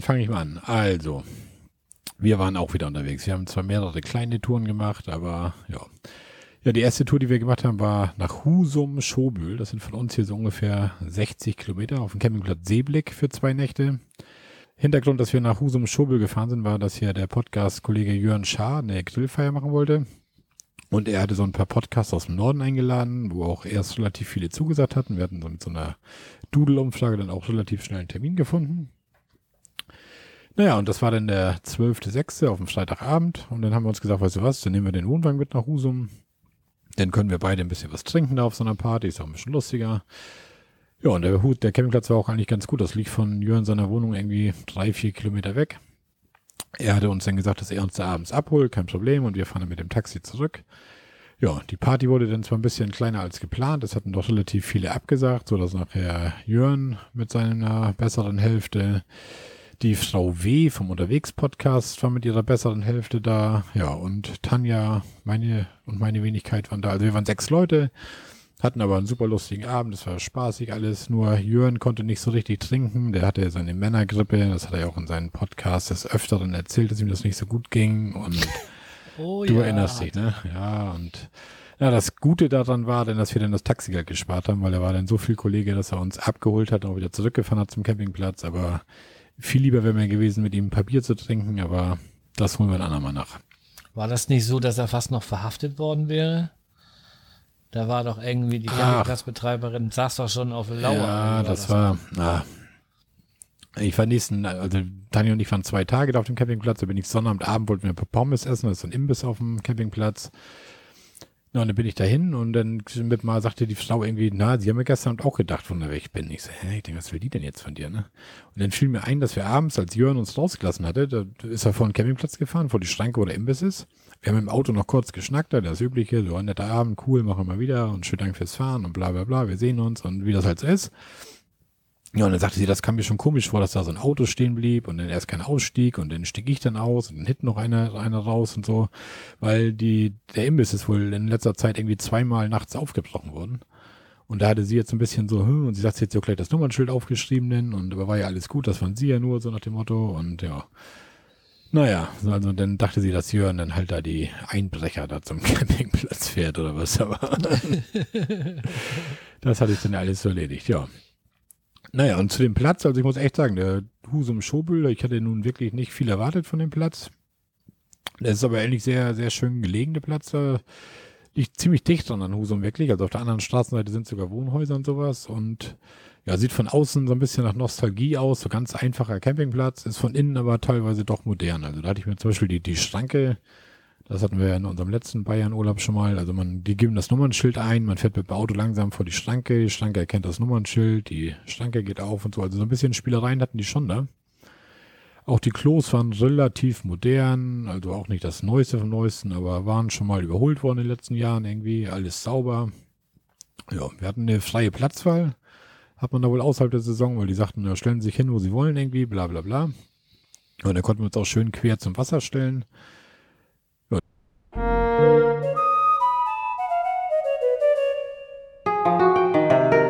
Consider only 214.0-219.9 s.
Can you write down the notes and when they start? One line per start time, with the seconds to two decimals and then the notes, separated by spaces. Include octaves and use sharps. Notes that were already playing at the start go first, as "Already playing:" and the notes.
214.55 F1 A#3
214.98 D3 A#4 B4
215.42 C#5
215.56 D#6
216.00 B5
216.25 A5
216.58 F#5
216.70 F5
216.84 F#5
217.10 D#5
217.24 C#5
217.41 B4
217.60 D5
217.76 C#5
218.66 G#4
218.85 F3
218.99 F#4
219.16 G5
219.34 D#3
219.50 C3
219.72 A#4